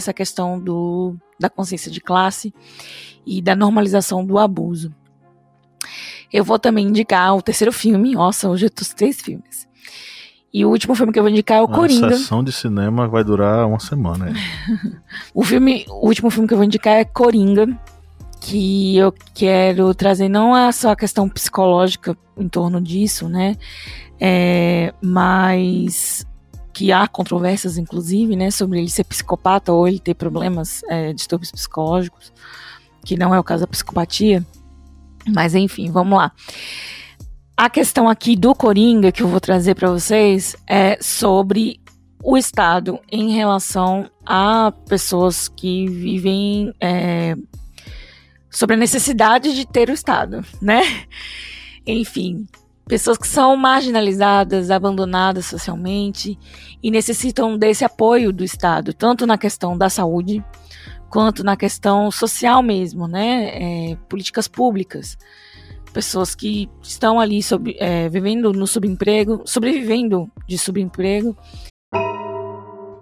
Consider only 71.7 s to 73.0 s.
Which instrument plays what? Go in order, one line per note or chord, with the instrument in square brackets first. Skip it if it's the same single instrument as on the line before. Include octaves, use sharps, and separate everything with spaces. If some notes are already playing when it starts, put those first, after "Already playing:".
[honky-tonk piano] G#2 G3 E5 A#5 B5 D#7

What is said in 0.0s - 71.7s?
essa questão do, da consciência de classe e da normalização do abuso. Eu vou também indicar o terceiro filme. Nossa, hoje eu tô três filmes. E o último filme que eu vou indicar é o uma Coringa. A sessão de cinema vai durar uma semana. o filme, o último filme que eu vou indicar é Coringa, que eu quero trazer não é só a questão psicológica em torno disso, né? É, mas que há controvérsias, inclusive, né, sobre ele ser psicopata ou ele ter problemas, é, distúrbios psicológicos, que não é o caso da psicopatia. Mas enfim, vamos lá. A questão aqui do Coringa que eu vou trazer para vocês é sobre o Estado em relação a pessoas que vivem é, sobre a necessidade de ter o Estado, né? Enfim, pessoas que são marginalizadas, abandonadas socialmente e necessitam desse apoio do Estado, tanto na questão da saúde quanto na questão social mesmo, né? É, políticas públicas. Pessoas que estão ali sob, é, vivendo no subemprego, sobrevivendo de subemprego